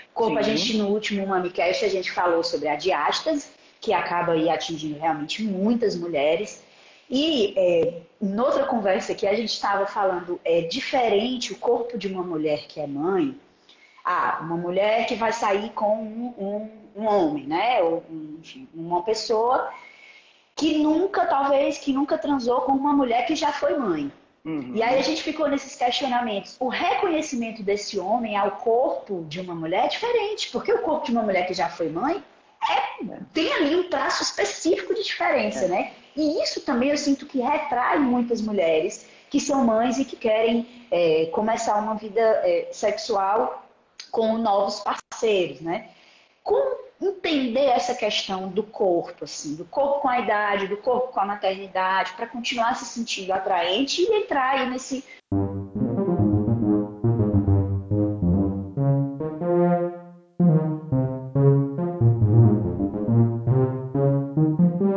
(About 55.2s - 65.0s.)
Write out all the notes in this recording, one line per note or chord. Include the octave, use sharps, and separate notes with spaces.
G2
G#2
C3
A#2
G3
F3
G#2
G#2
A#2
G#2
A#2
G#2
G2
G2
G#2
F2
G2
C#3
D#3
F3
F3
D#3
C3
C#3
F3
A#2
G#2
A#2
G#2
F2
G2
G#2
A#2
A#2
C3
C#3
D#3
F3
G3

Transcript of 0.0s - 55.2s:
Corpo, Sim. a gente, no último MamiCast, a gente falou sobre a diástase, que acaba aí atingindo realmente muitas mulheres. E é, em outra conversa que a gente estava falando, é diferente o corpo de uma mulher que é mãe. Ah, uma mulher que vai sair com um, um, um homem, né? Ou, enfim, uma pessoa que nunca, talvez, que nunca transou com uma mulher que já foi mãe. Uhum. E aí a gente ficou nesses questionamentos. O reconhecimento desse homem ao corpo de uma mulher é diferente, porque o corpo de uma mulher que já foi mãe é, tem ali um traço específico de diferença, é. né? E isso também eu sinto que retrai muitas mulheres que são mães e que querem é, começar uma vida é, sexual com novos parceiros, né? Como entender essa questão do corpo, assim, do corpo com a idade, do corpo com a maternidade, para continuar se sentindo atraente e entrar aí nesse,